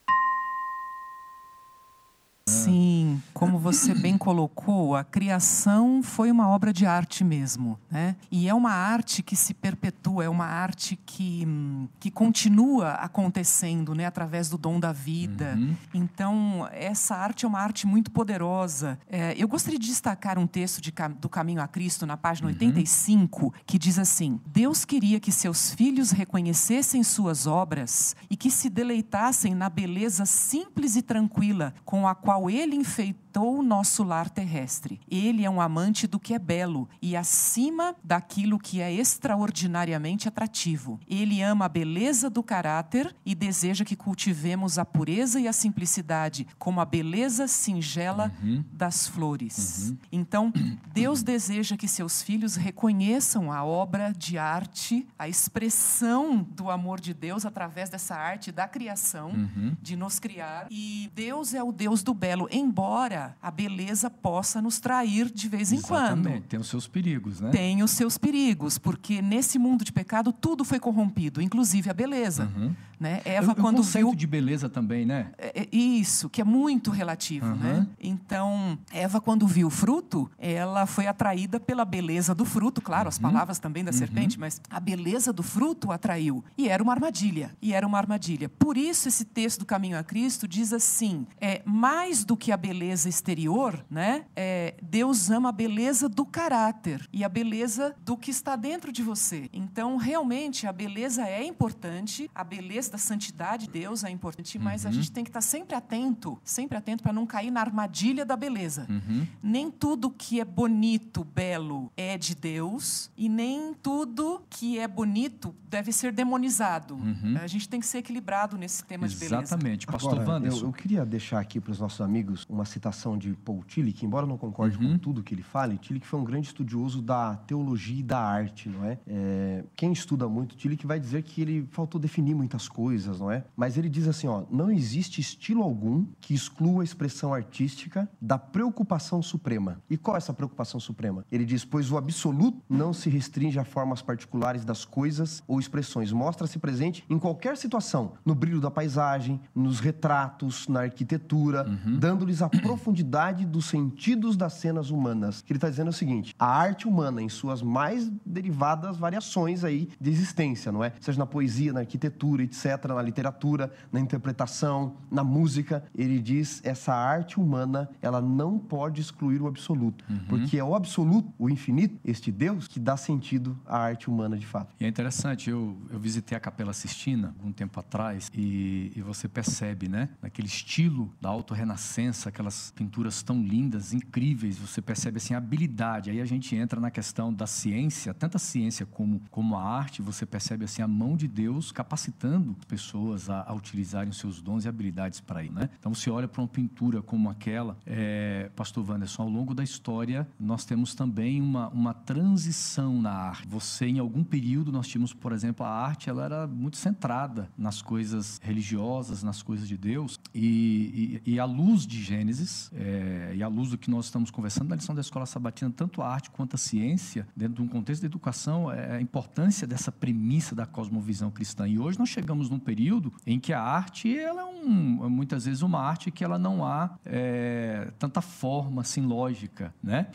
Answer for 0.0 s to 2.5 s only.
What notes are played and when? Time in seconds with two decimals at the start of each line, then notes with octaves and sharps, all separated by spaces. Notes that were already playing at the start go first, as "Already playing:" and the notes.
0.08 C6 A#6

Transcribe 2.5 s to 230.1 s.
Sim, como você bem colocou, a criação foi uma obra de arte mesmo, né? E é uma arte que se perpetua, é uma arte que que continua acontecendo, né, através do dom da vida. Uhum. Então, essa arte é uma arte muito poderosa. É, eu gostaria de destacar um texto de, do Caminho a Cristo, na página uhum. 85, que diz assim: Deus queria que seus filhos reconhecessem suas obras e que se deleitassem na beleza simples e tranquila com a qual ele enfeitou o nosso lar terrestre. Ele é um amante do que é belo e acima daquilo que é extraordinariamente atrativo. Ele ama a beleza do caráter e deseja que cultivemos a pureza e a simplicidade, como a beleza singela uhum. das flores. Uhum. Então, Deus deseja que seus filhos reconheçam a obra de arte, a expressão do amor de Deus através dessa arte da criação, uhum. de nos criar. E Deus é o Deus do belo, embora a beleza possa nos trair de vez em Exatamente. quando. Tem os seus perigos, né? Tem os seus perigos, porque nesse mundo de pecado tudo foi corrompido, inclusive a beleza. Uhum. Né? Eva, o, quando conceito viu... de beleza também, né? É, é, isso, que é muito relativo, uhum. né? Então, Eva, quando viu o fruto, ela foi atraída pela beleza do fruto, claro, as uhum. palavras também da uhum. serpente, mas a beleza do fruto atraiu. E era uma armadilha. E era uma armadilha. Por isso, esse texto do Caminho a Cristo diz assim: é mais do que a beleza exterior, né? É, Deus ama a beleza do caráter e a beleza do que está dentro de você. Então, realmente, a beleza é importante, a beleza da santidade de Deus é importante, mas uhum. a gente tem que estar sempre atento, sempre atento para não cair na armadilha da beleza. Uhum. Nem tudo que é bonito, belo, é de Deus e nem tudo que é bonito deve ser demonizado. Uhum. A gente tem que ser equilibrado nesse tema Exatamente. de beleza. Exatamente. Pastor Agora, Wanderson. Eu, eu, queria deixar aqui para os nossos amigos uma citação de Paul Tillich, embora eu não concorde com uhum. tudo que ele fala, Tillich foi um grande estudioso da teologia e da arte, não é? é quem estuda muito Tillich vai dizer que ele faltou definir muitas coisas coisas, não é? Mas ele diz assim, ó, não existe estilo algum que exclua a expressão artística da preocupação suprema. E qual é essa preocupação suprema? Ele diz, pois o absoluto não se restringe a formas particulares das coisas ou expressões, mostra-se presente em qualquer situação, no brilho da paisagem, nos retratos, na arquitetura, uhum. dando-lhes a profundidade dos sentidos das cenas humanas. Que ele está dizendo o seguinte: a arte humana, em suas mais derivadas variações aí de existência, não é? Seja na poesia, na arquitetura, etc., na literatura, na interpretação, na música, ele diz essa arte humana, ela não pode excluir o absoluto, uhum. porque é o absoluto, o infinito, este Deus que dá sentido à arte humana de fato. E é interessante, eu, eu visitei a Capela Sistina um tempo atrás e, e você percebe, né, naquele estilo da auto-renascença, aquelas pinturas tão lindas, incríveis, você percebe assim a habilidade. Aí a gente entra na questão da ciência, tanto a ciência como, como a arte, você percebe assim a mão de Deus capacitando pessoas a, a utilizarem seus dons e habilidades para ir, né? Então você olha para uma pintura como aquela, é, Pastor Wanderson, ao longo da história nós temos também uma, uma transição na arte. Você em algum período nós tínhamos, por exemplo, a arte, ela era muito centrada nas coisas religiosas, nas coisas de Deus e, e, e à luz de Gênesis é, e à luz do que nós estamos conversando na lição da escola sabatina, tanto a arte quanto a ciência, dentro de um contexto de educação, é a importância dessa premissa da cosmovisão cristã. E hoje nós chegamos num período em que a arte, ela é um, muitas vezes uma arte que ela não há é, tanta forma assim lógica, né?